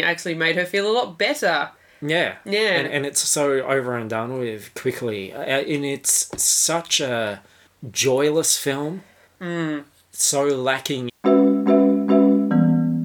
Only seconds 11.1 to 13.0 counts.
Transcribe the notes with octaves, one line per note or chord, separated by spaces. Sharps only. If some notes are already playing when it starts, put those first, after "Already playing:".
G#3 C#4 F#4 B4 E5
G#3 C#4 F#4 B4 E5
G#3 C#4 F#4 B4 E5
E3 G3 B3